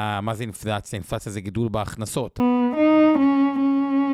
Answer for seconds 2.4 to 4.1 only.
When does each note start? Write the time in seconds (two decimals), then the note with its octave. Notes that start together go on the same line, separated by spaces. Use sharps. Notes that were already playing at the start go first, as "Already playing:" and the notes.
Already playing: B3
2.76 D#4
3.19 C#4
3.61 C#4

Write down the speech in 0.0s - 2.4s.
מה זה אינפלציה? אינפלציה זה גידול בהכנסות.